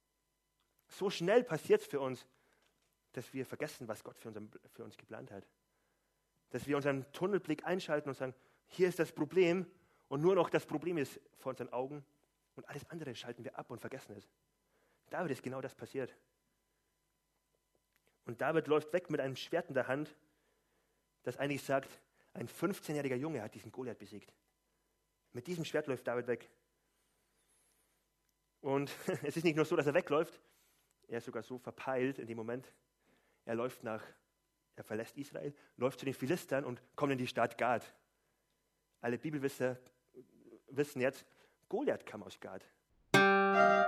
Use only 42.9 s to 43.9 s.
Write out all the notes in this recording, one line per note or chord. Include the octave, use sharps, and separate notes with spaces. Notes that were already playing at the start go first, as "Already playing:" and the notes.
G3
D#5 F5